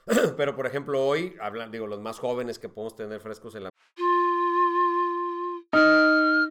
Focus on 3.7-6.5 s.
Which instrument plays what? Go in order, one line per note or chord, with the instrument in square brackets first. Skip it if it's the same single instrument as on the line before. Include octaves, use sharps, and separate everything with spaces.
[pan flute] F4
[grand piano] D#4 [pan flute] F6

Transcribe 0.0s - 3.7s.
Pero, por ejemplo, hoy, hablan, digo, los más jóvenes que podemos tener frescos en la